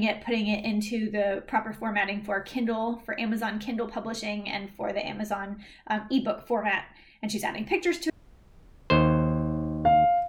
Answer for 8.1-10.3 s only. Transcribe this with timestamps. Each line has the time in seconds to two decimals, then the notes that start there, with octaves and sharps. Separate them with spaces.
8.90 D#2 C5
9.85 F5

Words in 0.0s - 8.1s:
it, putting it into the proper formatting for Kindle, for Amazon Kindle publishing, and for the Amazon um, ebook format and she's adding pictures to